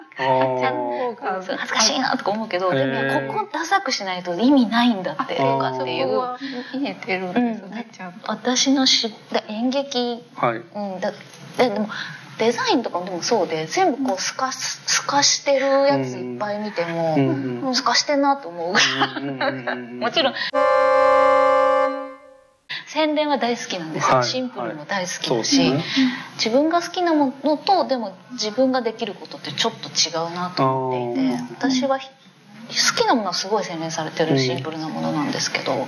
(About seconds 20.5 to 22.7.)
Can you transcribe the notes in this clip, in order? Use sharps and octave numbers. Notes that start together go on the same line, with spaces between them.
C#4 C5 D5